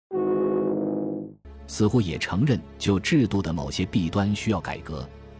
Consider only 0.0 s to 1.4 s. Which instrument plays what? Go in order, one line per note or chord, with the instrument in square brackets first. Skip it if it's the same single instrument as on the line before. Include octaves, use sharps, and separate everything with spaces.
[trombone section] G#1 G#2 E3 F#4